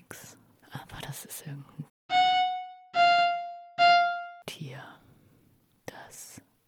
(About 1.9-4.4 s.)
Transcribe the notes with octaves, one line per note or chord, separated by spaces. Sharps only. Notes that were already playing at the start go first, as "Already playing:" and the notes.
F#5
F5
F5